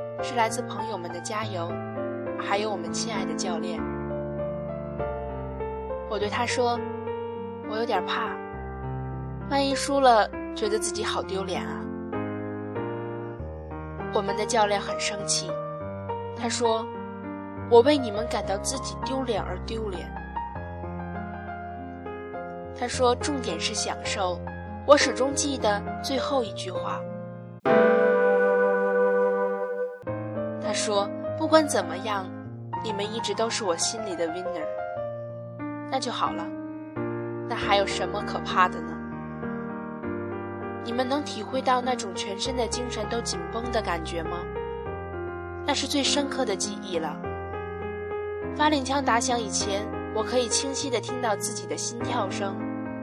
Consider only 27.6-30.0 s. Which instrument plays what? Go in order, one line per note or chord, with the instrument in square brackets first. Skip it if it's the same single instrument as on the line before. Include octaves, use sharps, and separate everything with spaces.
[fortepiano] C3 A3 [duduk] G3 [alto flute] B4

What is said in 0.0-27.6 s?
是来自朋友们的加油，还有我们亲爱的教练。我对他说：“我有点怕，万一输了，觉得自己好丢脸啊。”我们的教练很生气，他说：“我为你们感到自己丢脸而丢脸。”他说：“重点是享受。”我始终记得最后一句话。